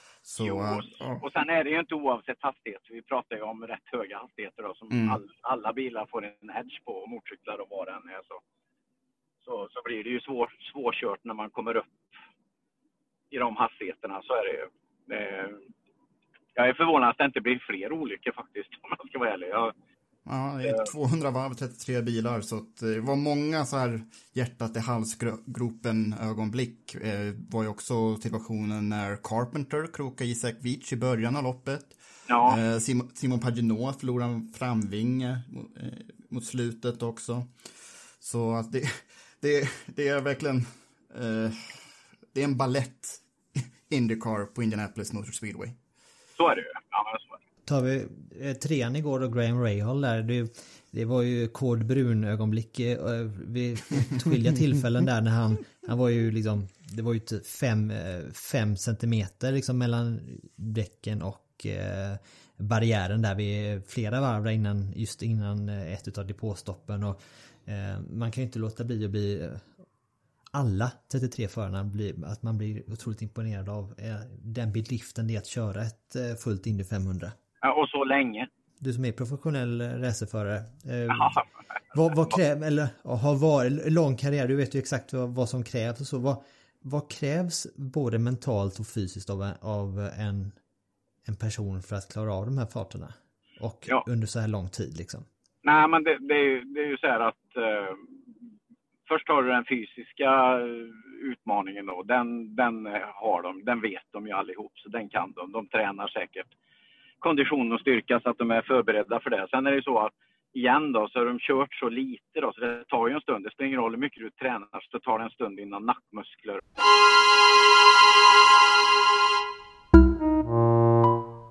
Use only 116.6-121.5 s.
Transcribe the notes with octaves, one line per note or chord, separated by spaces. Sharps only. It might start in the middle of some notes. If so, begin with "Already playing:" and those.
G#4 G#5 B5 C6 F6
C2 E4 F6
D#4
A#2
B5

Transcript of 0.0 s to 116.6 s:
Så, jo, och, och sen är det ju inte oavsett hastighet. Vi pratar ju om rätt höga hastigheter då, som mm. all, alla bilar får en edge på, motorcyklar och vad det än är. Så, så, så blir det ju svår, svårkört när man kommer upp i de hastigheterna. Så är det ju. Det, jag är förvånad att det inte blir fler olyckor faktiskt, om man ska vara ärlig. Jag, Ja, det är 200 varv, 33 bilar, så eh, det var många så här hjärtat i halsgropen ögonblick. Eh, var ju också situationen när Carpenter krokade Isak Veach i början av loppet. Ja. Eh, Simon, Simon Paginot förlorade en framvinge eh, mot slutet också. Så att det, det, det är verkligen, eh, det är en ballett Indycar på Indianapolis Motor Speedway. Så är det ju. Ja, så är det tar vi eh, trean igår då, Graham Rahal där. Det, det var ju kod brun ögonblick eh, vid skilda tillfällen där när han, han var ju liksom, det var ju typ fem, eh, fem centimeter liksom mellan däcken och eh, barriären där vid flera varv där innan, just innan ett utav depåstoppen och eh, man kan ju inte låta bli att bli alla 33 förarna blir, att man blir otroligt imponerad av eh, den bedriften det är att köra ett eh, fullt Indy 500 och så länge. Du som är professionell racerförare. Eh, vad, vad krävs, eller har varit lång karriär, du vet ju exakt vad, vad som krävs och så. Vad, vad krävs både mentalt och fysiskt av, av en, en person för att klara av de här farterna? Och ja. under så här lång tid liksom? Nej, men det, det, är, ju, det är ju så här att eh, först har du den fysiska eh, utmaningen då. Den, den har de, den vet de ju allihop, så den kan de. De tränar säkert kondition och styrka så att de är förberedda för det. Sen är det så att igen då så har de kört så lite då så det tar ju en stund. Det spelar ingen roll hur mycket du tränar så det tar en stund innan nackmuskler